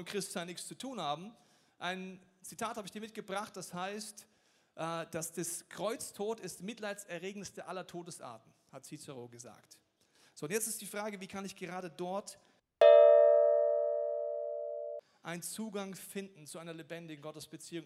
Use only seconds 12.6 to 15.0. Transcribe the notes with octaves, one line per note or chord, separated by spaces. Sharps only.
A#4 D5 E5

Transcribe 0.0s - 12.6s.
Christsein nichts zu tun haben. Ein Zitat habe ich dir mitgebracht, das heißt, äh, dass das Kreuztod ist mitleidserregendste aller Todesarten, hat Cicero gesagt. So, und jetzt ist die Frage, wie kann ich gerade dort